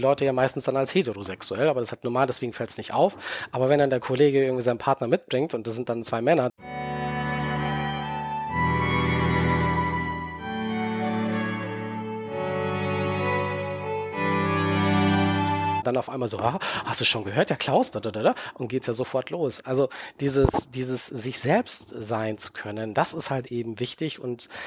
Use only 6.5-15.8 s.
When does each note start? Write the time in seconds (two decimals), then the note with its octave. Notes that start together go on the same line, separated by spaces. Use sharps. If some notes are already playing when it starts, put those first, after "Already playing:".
6.62 D2 D3 F#3 B3 F#5
7.56 G5
8.03 A5
8.49 E2 B2 G3 D4 B5
8.81 C#6
9.13 B5
10.38 A2 F#3 A3 D4 G5
10.69 F#5
11.01 D5
11.31 C#5
11.63 A4
11.94 A4
12.26 G2 D3 F#3 C#4
13.19 B4
13.81 A4
14.13 G2 E3 G3 D4 B4
14.44 C#5
14.75 F#5
15.07 G5
15.37 A5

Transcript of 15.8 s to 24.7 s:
dann auf einmal so, ah, hast du schon gehört, der Klaus, da, da, da, da, und geht's ja sofort los. Also dieses, dieses sich selbst sein zu können, das ist halt eben wichtig und